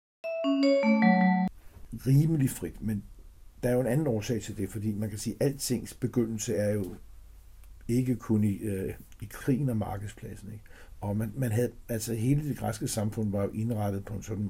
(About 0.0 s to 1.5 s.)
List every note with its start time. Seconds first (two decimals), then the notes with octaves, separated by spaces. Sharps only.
0.24 E5
0.44 C#4
0.63 C#5
0.83 A3
1.02 F#3
1.21 F#3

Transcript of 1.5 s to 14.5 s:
rimelig frit, men der er jo en anden årsag til det, fordi man kan sige, at altings begyndelse er jo ikke kun i, øh, i krigen og markedspladsen. Ikke? Og man, man havde, altså hele det græske samfund var jo indrettet på en sådan